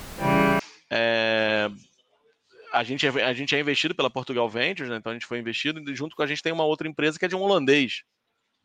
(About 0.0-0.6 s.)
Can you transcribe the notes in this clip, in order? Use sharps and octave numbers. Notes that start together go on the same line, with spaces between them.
C#3 E3 G3